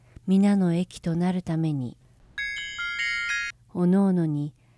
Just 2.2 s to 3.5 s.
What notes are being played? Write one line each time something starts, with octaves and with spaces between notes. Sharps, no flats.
G#6 C7 C#7
G#6 F#7 G7
F6 C7 G7
A#6 C7 C#7 F7 F#7
G#6 A#6 D#7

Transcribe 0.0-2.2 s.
皆の益となるために